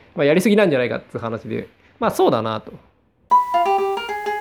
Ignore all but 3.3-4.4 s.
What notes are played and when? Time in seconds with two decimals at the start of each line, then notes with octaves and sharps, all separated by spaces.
3.31 B5
3.54 F4
3.65 G4
3.78 G4
3.97 A#4
4.09 G#4
4.26 G#4